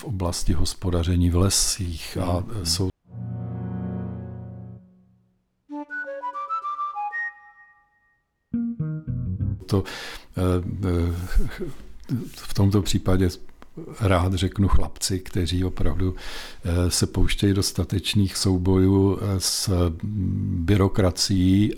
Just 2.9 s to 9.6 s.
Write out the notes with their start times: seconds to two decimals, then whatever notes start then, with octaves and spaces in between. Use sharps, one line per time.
3.07 F2 A#2 F#3
5.70 D4
5.90 F#6
6.06 C#5
6.22 B5
6.34 D6
6.49 E6
6.63 D6
6.78 D6
6.95 G#5
7.12 A#6
8.54 A#3
8.80 D#3
9.07 F1 B2
9.26 F#2
9.40 D#1 C2 G2 C3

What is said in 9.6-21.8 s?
to eh, eh, v tomto případě rád řeknu chlapci, kteří opravdu eh, se pouštějí do statečných soubojů eh, s byrokracií